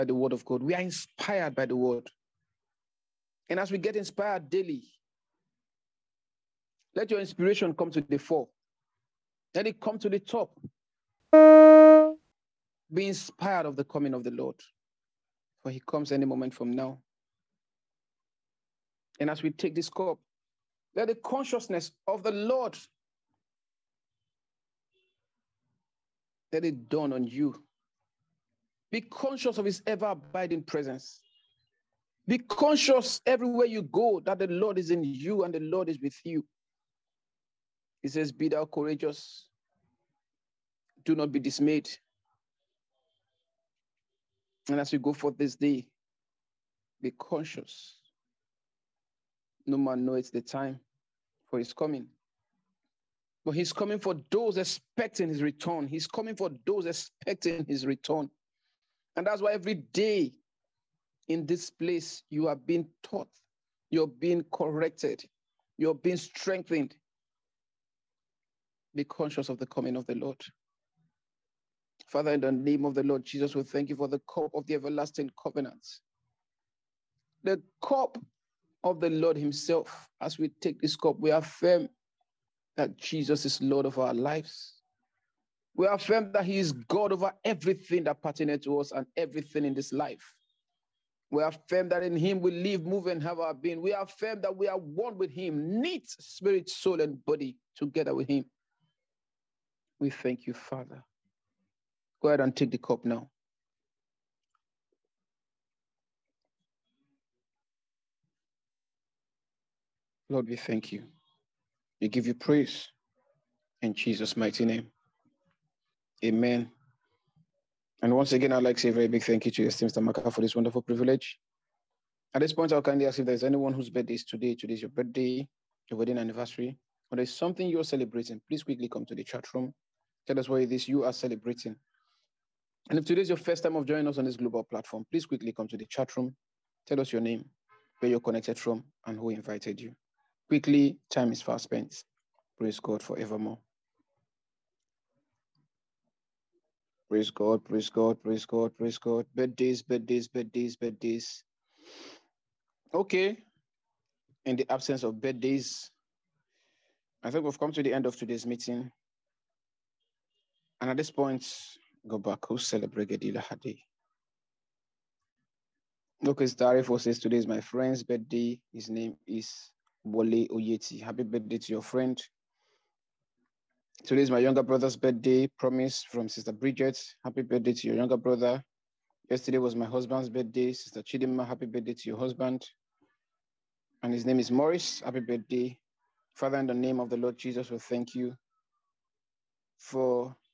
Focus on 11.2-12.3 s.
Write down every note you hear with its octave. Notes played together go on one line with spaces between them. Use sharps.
D#4